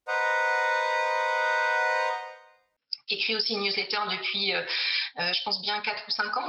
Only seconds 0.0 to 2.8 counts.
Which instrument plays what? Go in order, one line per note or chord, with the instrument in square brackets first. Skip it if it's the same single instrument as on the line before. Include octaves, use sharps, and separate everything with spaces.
[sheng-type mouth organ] B4 C5 D#5 F#5 A#5